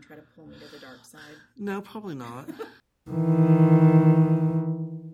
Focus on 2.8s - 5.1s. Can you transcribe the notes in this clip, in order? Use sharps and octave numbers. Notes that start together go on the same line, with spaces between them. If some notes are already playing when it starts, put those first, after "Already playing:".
D#3 E3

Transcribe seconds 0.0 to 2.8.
try to pull me to the dark side? No, probably not.